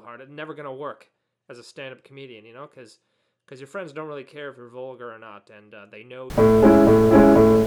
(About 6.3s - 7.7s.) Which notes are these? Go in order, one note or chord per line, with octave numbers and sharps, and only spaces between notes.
A2
G#3 C#4 E4
A2
G#3 C#4 E4
A2